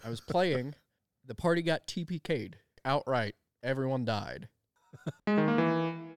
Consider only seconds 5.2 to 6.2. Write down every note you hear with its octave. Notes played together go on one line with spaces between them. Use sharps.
G#3
D#3
A#3
E3